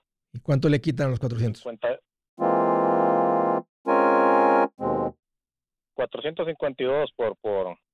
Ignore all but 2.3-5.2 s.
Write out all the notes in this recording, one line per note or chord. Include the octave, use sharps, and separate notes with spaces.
E3 G#3 A#3 C4 F4
G#3 C4 C#4 F4 A#4 G#5
D#2 B2 G#3 C4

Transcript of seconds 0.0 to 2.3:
¿Y cuánto le quitan a los 400?